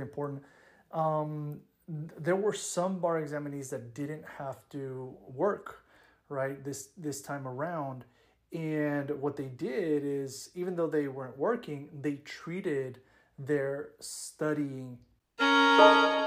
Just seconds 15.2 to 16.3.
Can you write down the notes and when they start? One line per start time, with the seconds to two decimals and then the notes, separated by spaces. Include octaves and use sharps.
15.39 C#4 A#4 A#5
15.78 A4 D#5 A5